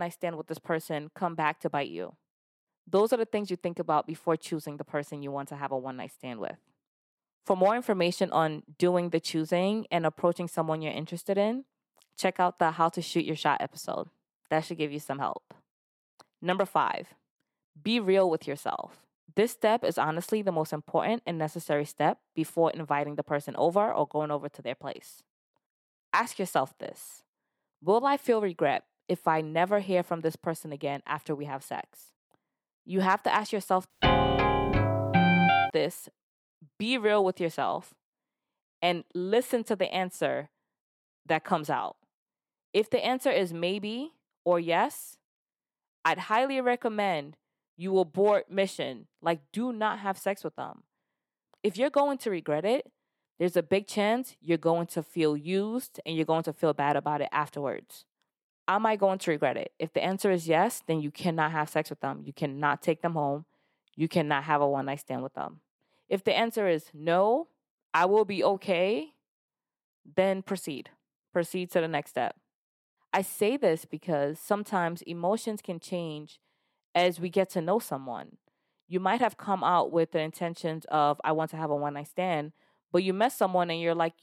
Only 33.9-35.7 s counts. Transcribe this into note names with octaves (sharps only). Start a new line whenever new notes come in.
D#1 C#3 F3 G#3 C#4 G4 F#5
G#3 G#4 A#4
G#2 F#3 D#4 E4
F3 G5
F5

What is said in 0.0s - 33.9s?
night stand with this person come back to bite you? Those are the things you think about before choosing the person you want to have a one night stand with. For more information on doing the choosing and approaching someone you're interested in, check out the How to Shoot Your Shot episode. That should give you some help. Number five, be real with yourself. This step is honestly the most important and necessary step before inviting the person over or going over to their place. Ask yourself this Will I feel regret if I never hear from this person again after we have sex? You have to ask yourself